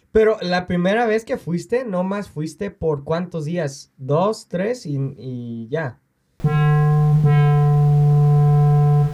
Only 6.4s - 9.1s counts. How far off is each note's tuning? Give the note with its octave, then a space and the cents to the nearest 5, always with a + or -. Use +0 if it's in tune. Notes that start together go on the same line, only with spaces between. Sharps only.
D3 +35
D3 -5